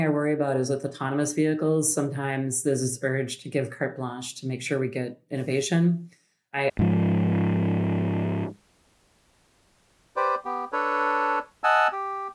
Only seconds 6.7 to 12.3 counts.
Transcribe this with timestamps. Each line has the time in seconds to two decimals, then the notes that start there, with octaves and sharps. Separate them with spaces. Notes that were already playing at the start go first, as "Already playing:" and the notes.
6.79 G#2 F3
10.16 G4 B4 C5 D5
10.45 B3 G4
10.73 D4 A4 B4 C#5
11.64 D#5 F#5 G#5 A5 E6
11.92 G4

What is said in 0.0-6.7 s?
I worry about is with autonomous vehicles, sometimes there's this urge to give carte blanche to make sure we get innovation. I,